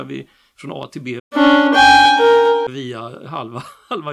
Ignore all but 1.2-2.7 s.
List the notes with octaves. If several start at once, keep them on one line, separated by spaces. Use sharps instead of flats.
C#4 D4
G5 G#5
A#4